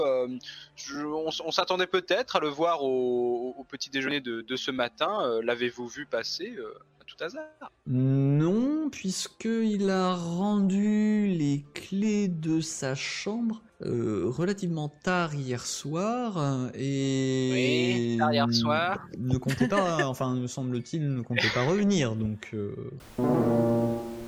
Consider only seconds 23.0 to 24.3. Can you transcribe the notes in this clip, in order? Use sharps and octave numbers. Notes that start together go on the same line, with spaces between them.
B2
D3
B2
E3
A#2